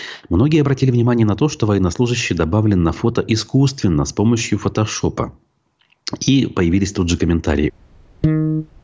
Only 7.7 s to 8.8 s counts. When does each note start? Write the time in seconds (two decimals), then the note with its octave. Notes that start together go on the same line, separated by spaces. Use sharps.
8.24 D#3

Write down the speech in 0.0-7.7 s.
Многие обратили внимание на то, что военнослужащий добавлен на фото искусственно с помощью фотошопа. И появились тут же комментарии.